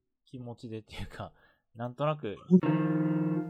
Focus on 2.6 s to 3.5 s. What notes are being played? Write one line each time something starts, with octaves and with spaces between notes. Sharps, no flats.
D#3 F3